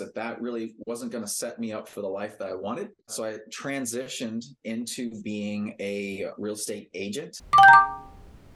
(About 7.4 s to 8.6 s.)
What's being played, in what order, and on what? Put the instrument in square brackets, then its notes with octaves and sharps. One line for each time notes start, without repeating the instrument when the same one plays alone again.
[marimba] D6
G5
G6
A#5
D6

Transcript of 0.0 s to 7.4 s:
that that really wasn't going to set me up for the life that I wanted. So I transitioned into being a real estate agent.